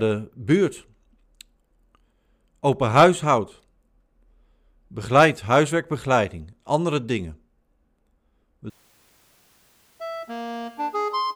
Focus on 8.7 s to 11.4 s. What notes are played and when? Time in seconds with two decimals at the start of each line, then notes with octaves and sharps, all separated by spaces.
10.00 E5
10.28 A#3
10.78 D4
10.94 G#4
11.13 C6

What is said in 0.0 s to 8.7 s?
de buurt. Open huishoud. Begeleid, huiswerkbegeleiding, andere dingen. We